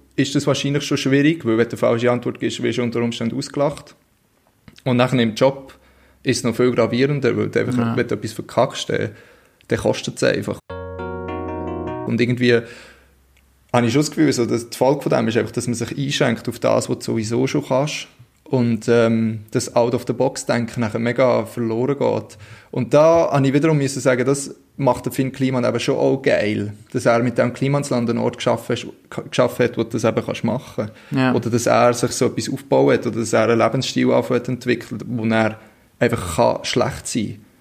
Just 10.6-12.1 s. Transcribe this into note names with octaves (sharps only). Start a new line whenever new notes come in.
F2 A#4 C#5
F3 B3 F#4 A#4
F2 D#4 F#4
D#4
F3 B3
F4
B2 D#4 F#4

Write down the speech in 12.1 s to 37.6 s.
Und irgendwie habe ich schon das Gefühl, so, dass die Folge von dem ist einfach, dass man sich einschränkt auf das, was du sowieso schon kannst. Und ähm, das Out-of-the-Box-Denken nachher mega verloren geht. Und da habe ich wiederum müssen sagen, das macht der Finn Kliman eben schon auch geil. Dass er mit dem Klimansland einen Ort geschaffen, hat- geschaffen hat, wo du das eben kannst machen Ja. Oder dass er sich so etwas aufgebaut hat. Oder dass er einen Lebensstil entwickelt, wo er einfach kann schlecht sein